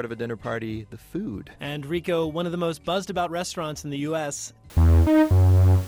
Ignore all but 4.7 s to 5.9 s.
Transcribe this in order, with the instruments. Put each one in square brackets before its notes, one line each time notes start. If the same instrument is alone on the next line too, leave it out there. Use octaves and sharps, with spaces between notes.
[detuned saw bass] E2
D#4
F#2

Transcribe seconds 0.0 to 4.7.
of a dinner party the food. And Rico, one of the most buzzed about restaurants in the U.S.,